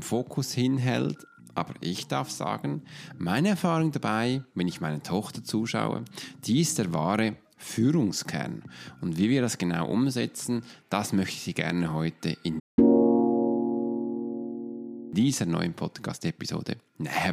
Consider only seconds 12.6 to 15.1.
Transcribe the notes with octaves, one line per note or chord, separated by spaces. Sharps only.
A#3 C#4 D#4 F4 F#4 A#4